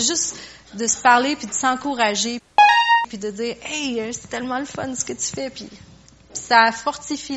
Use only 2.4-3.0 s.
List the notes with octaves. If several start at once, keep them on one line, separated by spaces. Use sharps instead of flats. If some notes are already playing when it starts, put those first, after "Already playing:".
G#5
A#5